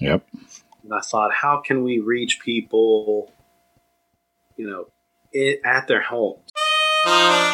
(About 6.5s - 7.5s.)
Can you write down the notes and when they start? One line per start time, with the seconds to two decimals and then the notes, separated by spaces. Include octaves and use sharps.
6.57 D#5
7.06 F3 D#4
7.29 D4